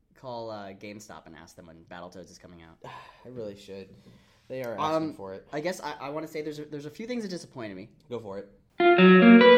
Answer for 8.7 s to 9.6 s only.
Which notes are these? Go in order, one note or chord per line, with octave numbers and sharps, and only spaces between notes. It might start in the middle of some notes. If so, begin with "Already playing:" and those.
F4
F#3
A#3
B4